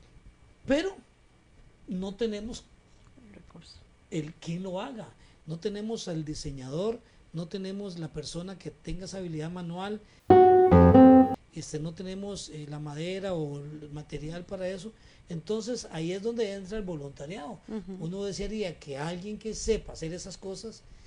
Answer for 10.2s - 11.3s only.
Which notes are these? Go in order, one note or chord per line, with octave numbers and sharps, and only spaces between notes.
F#4
F2
C4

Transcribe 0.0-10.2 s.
Pero no tenemos. El quien lo haga. No tenemos al diseñador, no tenemos la persona que tenga esa habilidad manual,